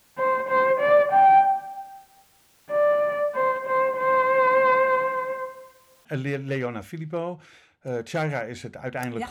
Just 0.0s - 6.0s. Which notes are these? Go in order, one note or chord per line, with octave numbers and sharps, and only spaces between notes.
C5
C5
D5
G5
D5
C5
C5
C5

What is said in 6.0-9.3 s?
Eh, Le- Leona Filippo. Chaira is het uiteindelijk Ja.